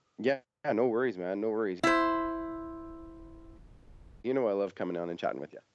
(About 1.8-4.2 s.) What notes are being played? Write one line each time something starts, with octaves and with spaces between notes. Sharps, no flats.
E4 C5